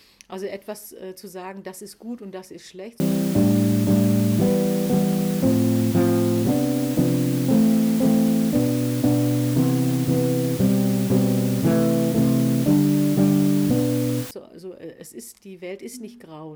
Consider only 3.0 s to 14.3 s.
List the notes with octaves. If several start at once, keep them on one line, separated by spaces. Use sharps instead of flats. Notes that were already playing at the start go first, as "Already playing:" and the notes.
Already playing: E3 G3 C4
A2 G3 D4
A2 G3 D4
E3 G3 B3
E3 G3 B3
A2 F3 C4
A2 F3 C4
C3 F3 B3 D4
C3 F3 B3 D4
E3 A3 C4
E3 A3 C4
B2 B3 D4
B2 B3 D4
C3 E3 B3
C3 E3 B3
B2 G3 C4
B2 G3 C4
C3 E3 A3
C3 E3 A3
D3 G3 D4
D3 G3 D4
B2 B3 D4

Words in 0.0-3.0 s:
Also etwas äh, zu sagen, das ist gut und das ist schlecht.